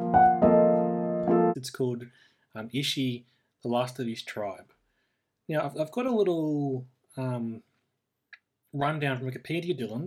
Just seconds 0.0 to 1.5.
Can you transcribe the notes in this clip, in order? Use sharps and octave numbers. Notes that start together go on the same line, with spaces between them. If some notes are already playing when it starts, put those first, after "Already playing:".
Already playing: F3 A#3 F4
F#5
F3 A#3 F4 A4 D#5
F3 A#3 F4 A4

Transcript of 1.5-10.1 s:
It's called um, Ishi, the Last of His Tribe. Now, I've, I've got a little um, rundown from Wikipedia, Dylan.